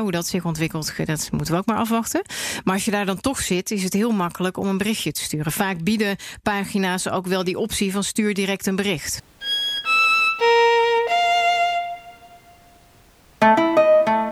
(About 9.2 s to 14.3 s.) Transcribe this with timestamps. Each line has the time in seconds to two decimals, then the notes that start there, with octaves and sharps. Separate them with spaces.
9.44 G#6
9.86 E6
10.40 A#4
11.09 F5
13.42 A3
13.57 E4
13.77 D#5
14.07 A3